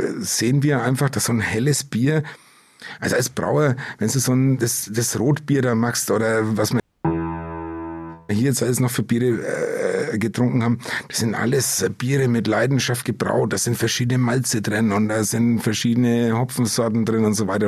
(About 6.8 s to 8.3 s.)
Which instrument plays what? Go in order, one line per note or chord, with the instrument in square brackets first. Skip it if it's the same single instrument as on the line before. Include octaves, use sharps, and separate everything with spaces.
[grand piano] E2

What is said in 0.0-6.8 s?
sehen wir einfach, dass so ein helles Bier also als Brauer, wenn du so ein, das, das Rotbier da machst oder was wir